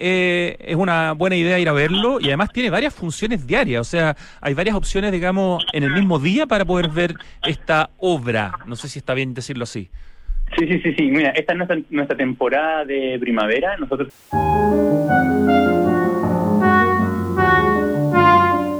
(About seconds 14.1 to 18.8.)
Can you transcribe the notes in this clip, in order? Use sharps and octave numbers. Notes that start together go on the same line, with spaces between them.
D#2 G#5
G#3
D4
D#3
F2 F#5
G#3
D4 F5
F3
A#1 F#4
F#3
A#1
G#2
F#2 F#4
A#3
F#2
F3
D#2 F#4
G#3
D4
D3
F#2 F4
F#3
D4